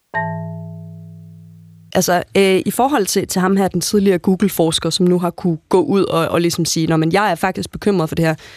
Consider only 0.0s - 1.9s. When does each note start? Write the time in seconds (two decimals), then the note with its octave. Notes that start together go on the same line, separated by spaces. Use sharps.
0.14 G#2 E3 A5 A#6